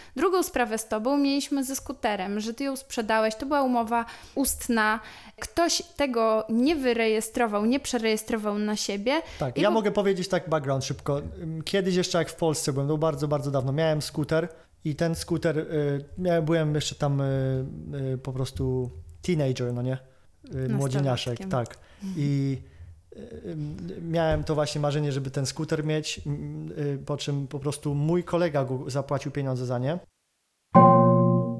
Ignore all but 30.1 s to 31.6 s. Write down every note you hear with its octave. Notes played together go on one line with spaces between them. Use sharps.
B2 F3 A#3 C#5 G5 C6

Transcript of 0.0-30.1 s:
Drugą sprawę z tobą mieliśmy ze skuterem, że ty ją sprzedałeś, to była umowa ustna. Ktoś tego nie wyrejestrował, nie przerejestrował na siebie. Tak, ja mogę powiedzieć tak background szybko. Kiedyś jeszcze jak w Polsce byłem, to bardzo, bardzo dawno, miałem skuter i ten skuter, y, byłem jeszcze tam y, y, po prostu teenager, no nie? Młodzieniaszek, tak. I miałem to właśnie marzenie, żeby ten skuter mieć, po czym po prostu mój kolega zapłacił pieniądze za nie.